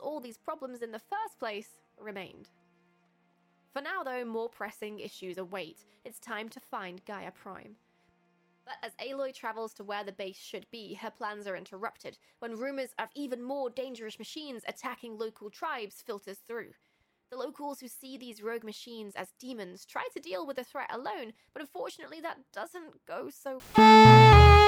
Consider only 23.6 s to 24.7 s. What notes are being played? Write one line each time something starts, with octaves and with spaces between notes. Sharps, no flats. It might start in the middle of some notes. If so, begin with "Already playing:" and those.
A3 A4
B2
D#2 G#4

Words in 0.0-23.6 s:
all these problems in the first place remained. For now, though, more pressing issues await. It's time to find Gaia Prime. But as Aloy travels to where the base should be, her plans are interrupted when rumors of even more dangerous machines attacking local tribes filters through. The locals who see these rogue machines as demons try to deal with the threat alone, but unfortunately that doesn't go so